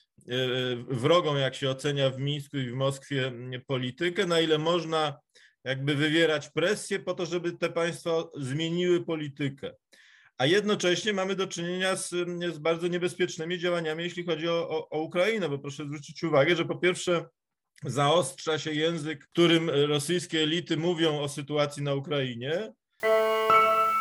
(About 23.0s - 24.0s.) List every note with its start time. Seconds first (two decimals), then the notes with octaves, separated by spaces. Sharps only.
23.03 A3 B6
23.50 E6 C#7